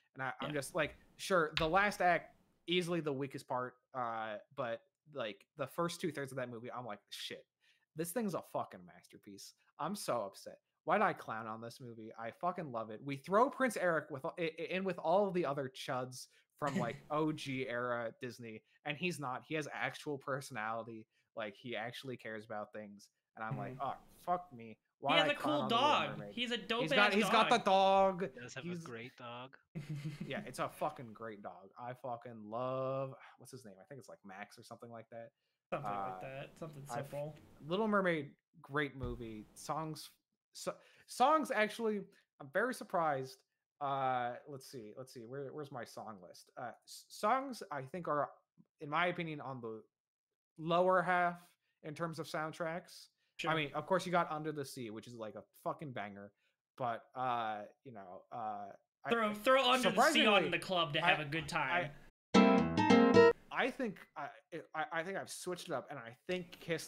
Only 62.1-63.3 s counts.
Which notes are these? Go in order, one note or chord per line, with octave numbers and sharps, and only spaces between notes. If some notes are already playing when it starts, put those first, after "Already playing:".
G3 A3 A#3 C4 E4
E2
D#4 A5
G#3 A#3 C4
E4 A#4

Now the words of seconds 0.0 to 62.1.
And I, I'm Yeah. just like, sure, the last act easily the weakest part, uh, but like the first two thirds of that movie, I'm like, shit, this thing's a fucking masterpiece. I'm so upset. Why did I clown on this movie? I fucking love it. We throw Prince Eric with in with all of the other chuds from like OG era Disney, and he's not. He has actual personality. Like he actually cares about things. And I'm like, oh fuck me. Why he has I a cool on The Little dog. He's a dope he's got ass he's dog. got the dog. He does have He's- a great dog. yeah, it's a fucking great dog. I fucking love what's his name? I think it's like Max or something like that. something uh, like that. Something I've- simple. Little Mermaid, great movie. Songs, so, songs. Actually, I'm very surprised. Uh, let's see, let's see. Where, where's my song list? Uh, songs I think are, in my opinion, on the lower half in terms of soundtracks. Sure. I mean, of course, you got Under the Sea, which is like a fucking banger. But uh, you know, uh, I- throw throw under the sea on surprisingly, the club to have a good time.